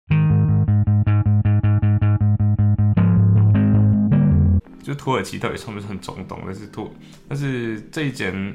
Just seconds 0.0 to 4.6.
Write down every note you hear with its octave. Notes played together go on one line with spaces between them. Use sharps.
G#2 D#3
G#2
G#2
G#2
G#2
G#2
G#2
G#2
G#2
G#2
G#2
G#2
G#2
G#2
G#2
G#2 F3 G#3
G#2
G#2
G#2 G#3 C4
G#2
G#2
D3 G3 A#3
F2